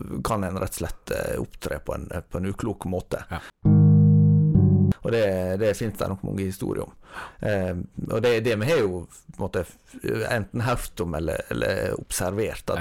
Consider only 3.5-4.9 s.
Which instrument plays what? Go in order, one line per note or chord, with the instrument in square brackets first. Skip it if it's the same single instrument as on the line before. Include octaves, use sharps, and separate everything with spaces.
[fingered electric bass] G#2 D#3
G2 D3 F#3